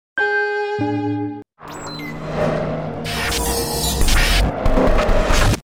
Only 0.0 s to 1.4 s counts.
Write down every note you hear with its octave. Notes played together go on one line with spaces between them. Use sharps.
G#4 G6
A2 D4